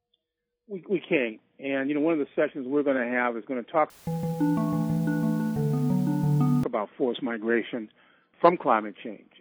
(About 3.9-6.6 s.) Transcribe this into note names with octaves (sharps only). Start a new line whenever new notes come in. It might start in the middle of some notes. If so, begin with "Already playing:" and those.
E3
E3
D4
A3
E3
E3
D4
A3
D4
D3
B3
F#3
D4
D3
B3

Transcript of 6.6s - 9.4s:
about forced migration from climate change.